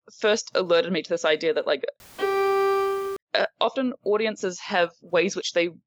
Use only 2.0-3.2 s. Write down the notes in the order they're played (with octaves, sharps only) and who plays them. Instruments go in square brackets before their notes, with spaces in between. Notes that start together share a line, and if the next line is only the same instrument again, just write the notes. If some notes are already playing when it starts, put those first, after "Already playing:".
[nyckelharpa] G4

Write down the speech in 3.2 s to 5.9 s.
uh, often audiences have ways which they